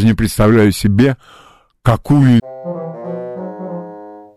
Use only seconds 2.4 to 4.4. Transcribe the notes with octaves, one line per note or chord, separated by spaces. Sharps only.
C3
F3
C3 E3
A#2
B2 F3
G#2 F#3
F#3
F3